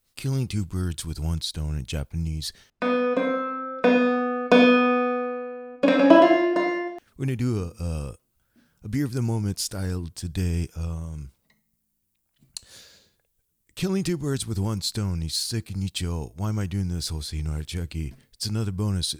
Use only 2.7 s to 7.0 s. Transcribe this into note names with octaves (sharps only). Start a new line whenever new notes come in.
B3
C4
B3
B3
C#4
C4
C#4
E4
F4
F4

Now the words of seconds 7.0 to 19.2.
We're to do a, a, a beer of the moment style today. Um, Killing two birds with one stone. Iseknicho. Why am I doing this, Jose Noricheki? It's another bonus.